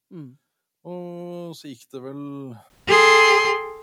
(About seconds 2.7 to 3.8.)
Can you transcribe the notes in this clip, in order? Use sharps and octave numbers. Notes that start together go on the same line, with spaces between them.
G#4 A4 G5 C6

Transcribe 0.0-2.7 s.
Mm. Og så gikk det vel